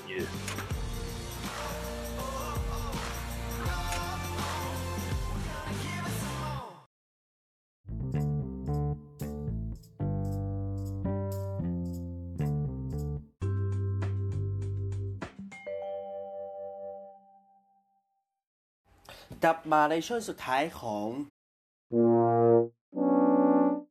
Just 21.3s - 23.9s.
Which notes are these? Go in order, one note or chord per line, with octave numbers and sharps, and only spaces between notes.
A#2
F#3 B3 C#4 D4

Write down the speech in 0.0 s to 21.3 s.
than you. กลับมาในช่วงสุดท้ายของ